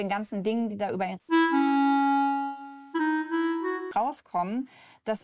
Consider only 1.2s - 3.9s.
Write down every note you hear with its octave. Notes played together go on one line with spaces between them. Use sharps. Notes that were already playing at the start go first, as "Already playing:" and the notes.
E4
C#4
E4
D#4
E4
F#4